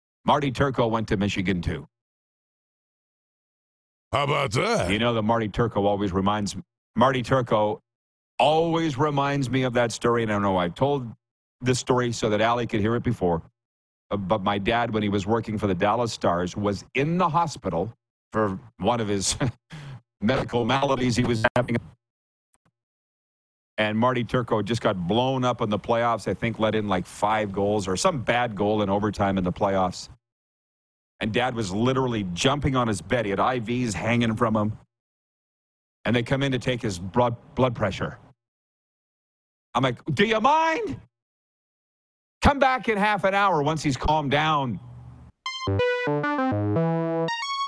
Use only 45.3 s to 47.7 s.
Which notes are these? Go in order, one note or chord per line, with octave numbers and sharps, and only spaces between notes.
C6
G2
B4
D3
D4
C4
G#2
E3
A#5
C#6